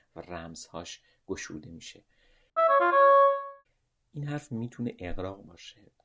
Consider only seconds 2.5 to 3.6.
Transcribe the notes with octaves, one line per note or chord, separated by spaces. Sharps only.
E5
C#5
F4
C#5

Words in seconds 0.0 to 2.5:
و رمزهاش گشوده میشه.